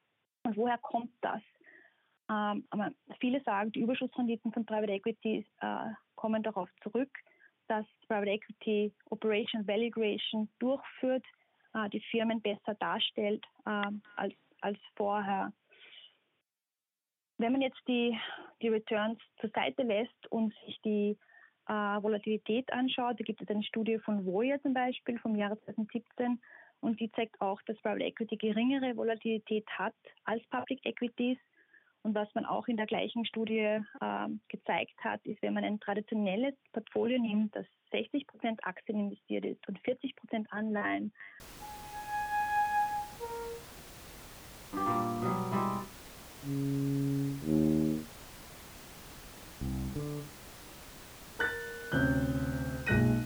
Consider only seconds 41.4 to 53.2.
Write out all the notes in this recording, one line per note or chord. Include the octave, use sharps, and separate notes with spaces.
G#5
A#4
G2 G4
A#2 G3 A#3
B2 F#3 G3
G3 G#3 E4
C#3
D#2
C2
D3
A#4 F#6 A6
D2 C3 C#4 F#6 G6
B1 A#2 G#3 F#6 A#6 D#7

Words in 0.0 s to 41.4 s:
Und woher kommt das? Ähm, viele sagen, die Überschussrenditen von Private Equity äh, kommen darauf zurück, dass Private Equity Operation Value Creation durchführt, äh, die Firmen besser darstellt äh, als, als vorher. Wenn man jetzt die, die Returns zur Seite lässt und sich die äh, Volatilität anschaut, da gibt es eine Studie von Voya zum Beispiel vom Jahre 2017 und die zeigt auch, dass Private Equity geringere Volatilität hat als Public Equities. Und was man auch in der gleichen Studie äh, gezeigt hat, ist, wenn man ein traditionelles Portfolio nimmt, das 60 Prozent Aktien investiert ist und 40 Prozent Anleihen